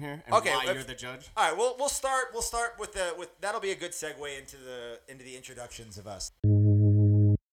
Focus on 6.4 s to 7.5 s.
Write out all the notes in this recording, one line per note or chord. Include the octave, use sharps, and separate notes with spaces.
G#2